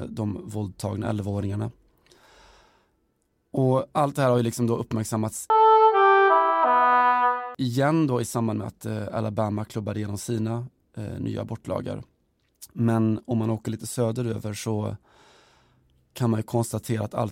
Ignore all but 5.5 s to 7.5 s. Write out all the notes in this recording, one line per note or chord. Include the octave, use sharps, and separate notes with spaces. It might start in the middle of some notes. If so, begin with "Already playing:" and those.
Already playing: A4
G4
E4
B3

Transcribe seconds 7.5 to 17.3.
igen då i samband med att eh, Alabama klubbade igenom sina eh, nya abortlagar. Men om man åker lite söderöver så kan man ju konstatera att allt